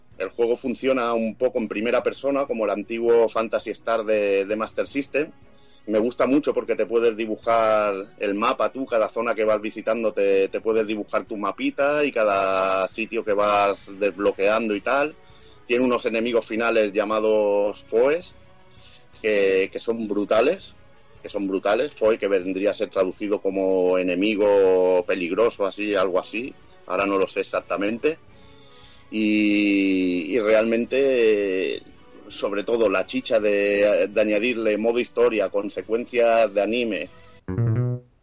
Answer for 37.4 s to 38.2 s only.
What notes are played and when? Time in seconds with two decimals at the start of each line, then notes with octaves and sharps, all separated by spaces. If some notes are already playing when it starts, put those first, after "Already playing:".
37.48 F#2
37.57 A#2
37.67 A2
37.76 B2